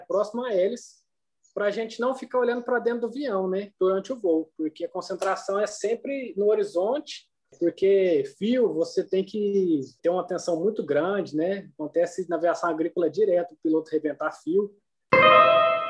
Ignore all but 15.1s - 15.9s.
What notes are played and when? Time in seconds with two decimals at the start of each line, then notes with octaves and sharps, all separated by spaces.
15.13 C5
15.22 D#5
15.32 E5